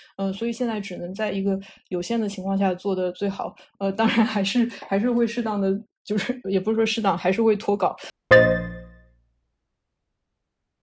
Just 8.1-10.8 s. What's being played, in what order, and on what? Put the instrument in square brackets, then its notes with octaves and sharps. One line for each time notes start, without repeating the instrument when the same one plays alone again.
[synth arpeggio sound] A#1 C5 D#5 A6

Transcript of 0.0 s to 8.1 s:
嗯，所以现在只能在一个有限的情况下做的最好。呃，当然还是还是会适当的，就是也不是说适当，还是会脱稿。